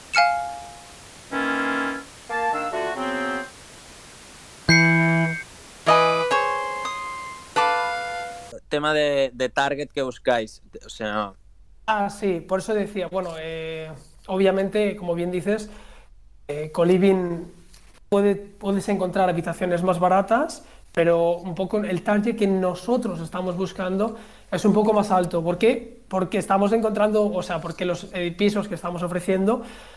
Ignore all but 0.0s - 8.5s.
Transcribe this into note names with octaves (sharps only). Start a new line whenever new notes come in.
F5 G#5 F6 C#7 E7
D#3 E3 A#3 C#4 E4 F4
A#3 A5
D#3 A#3 D4 F5 E6
D3 A3 F4 F#4
C#3 F#3 B3 C4
E3 G6 C7 C#7
E3 B4 D#5 G#5 D6
G#4 C5 C#5 C6 C#6
D#6
A4 B4 F5 A5 D6